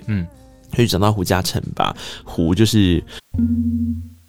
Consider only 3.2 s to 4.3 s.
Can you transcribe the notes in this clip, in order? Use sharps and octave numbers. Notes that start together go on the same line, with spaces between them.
F2 A#3 B3